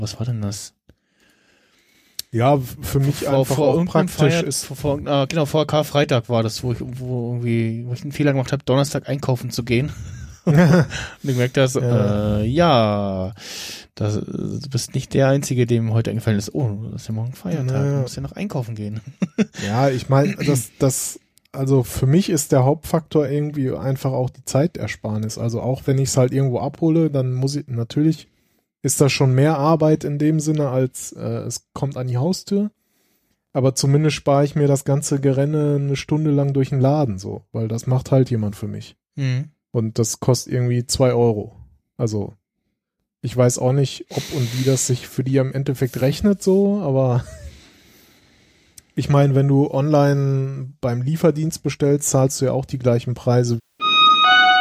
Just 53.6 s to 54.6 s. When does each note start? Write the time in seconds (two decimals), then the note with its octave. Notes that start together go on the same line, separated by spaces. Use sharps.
53.83 D#6
54.27 F#5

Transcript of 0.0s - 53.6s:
was war denn das? ja, für mich einfach auch irgendeinem praktisch Feier- ist. Vor, vor, ah, genau, vor Karfreitag war das, wo ich, wo irgendwie, wo ich einen Fehler gemacht habe, Donnerstag einkaufen zu gehen. Und ich gemerkt habe, Ja. äh, ja, das, du bist nicht der Einzige, dem heute eingefallen ist, oh, das ist ja morgen Feiertag, Ja. du musst ja noch einkaufen gehen. Ja, ich meine, das, das, also für mich ist der Hauptfaktor irgendwie einfach auch die Zeitersparnis. Also auch wenn ich es halt irgendwo abhole, dann muss ich, natürlich ist das schon mehr Arbeit in dem Sinne, als äh, es kommt an die Haustür. Aber zumindest spare ich mir das ganze Gerenne eine Stunde lang durch den Laden so, weil das macht halt jemand für mich. Mhm. Und das kostet irgendwie zwei Euro. Also ich weiß auch nicht, ob und wie das sich für die im Endeffekt rechnet so, aber ich meine, wenn du online beim Lieferdienst bestellst, zahlst du ja auch die gleichen Preise